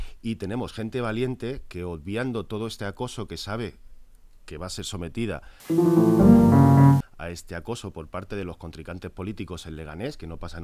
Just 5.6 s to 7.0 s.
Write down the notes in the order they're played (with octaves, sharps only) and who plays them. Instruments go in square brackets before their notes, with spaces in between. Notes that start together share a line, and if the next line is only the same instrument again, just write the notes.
[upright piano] E3
F3
E3
A2
[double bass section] G1 G2 F3 A#3 [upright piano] G3
[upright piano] C#3
C#3